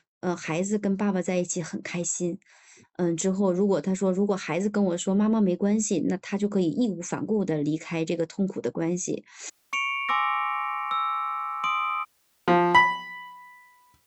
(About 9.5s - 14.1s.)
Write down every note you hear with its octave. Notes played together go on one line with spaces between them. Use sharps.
C#6 C#7 D7 F7
G#5 C6 D6 E6 A#6
E6
C6 D#6 D7
F3
B5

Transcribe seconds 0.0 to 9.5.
呃，孩子跟爸爸在一起很开心，嗯，之后如果他说如果孩子跟我说妈妈没关系，那他就可以义无反顾的离开这个痛苦的关系。